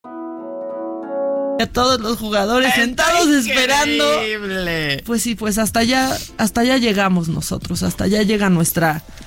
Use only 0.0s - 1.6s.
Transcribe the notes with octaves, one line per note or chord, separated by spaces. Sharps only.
B2 B3 E4
F#3 A3
F#4
B2 B3 E4
F#3 A3 C#4 F#4
C#4